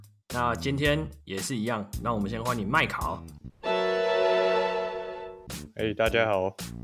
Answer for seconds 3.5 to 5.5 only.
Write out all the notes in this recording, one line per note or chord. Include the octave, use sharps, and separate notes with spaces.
F#3 A#4 B4 C#5 E5 A5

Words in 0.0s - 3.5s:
那今天也是一样，那我们先欢迎麦考。